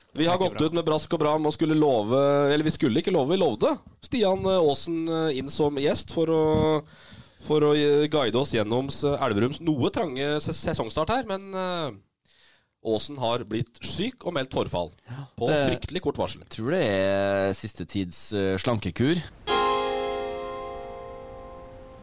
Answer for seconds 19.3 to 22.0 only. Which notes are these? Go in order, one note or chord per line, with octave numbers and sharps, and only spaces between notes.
A#3 C4 F4 G#4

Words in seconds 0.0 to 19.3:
Vi har gått bra. ut med brask og bram og skulle love Eller vi skulle ikke love, vi lovde Stian Aasen eh, inn som gjest for å, for å eh, guide oss gjennom Elverums noe trange sesongstart her. Men eh, Aasen har blitt syk og meldt forfall. På det- fryktelig kort varsel. Jeg tror det er siste tids eh, slankekur.